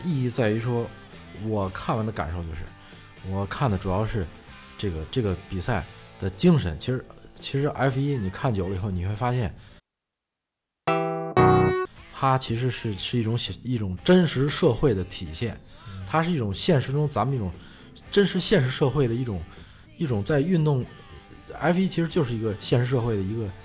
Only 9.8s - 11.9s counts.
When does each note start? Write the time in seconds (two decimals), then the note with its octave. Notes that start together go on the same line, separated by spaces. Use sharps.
10.87 E3 G4 E5
11.37 B1 F#2 D#3 F#4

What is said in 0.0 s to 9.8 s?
意义在于说，我看完的感受就是，我看的主要是这个这个比赛的精神。其实 其实 F 一你看久了以后，你会发现，